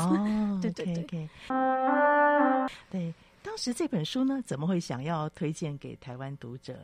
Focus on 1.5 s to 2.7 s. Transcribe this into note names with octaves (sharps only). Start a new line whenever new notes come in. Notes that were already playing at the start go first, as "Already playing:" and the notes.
Already playing: C4
D4
C4